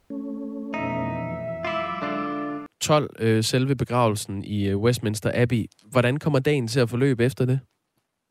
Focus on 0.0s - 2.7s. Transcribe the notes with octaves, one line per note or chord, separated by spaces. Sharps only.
A3 C#4
F2 B2 E3 D#4 E5
F#3 G#3 E4 F4 D6 E6
D3 D4 F4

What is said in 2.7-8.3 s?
12, øh, selve begravelsen i øh, Westminster Abbey. Hvordan kommer dagen til at forløbe efter det?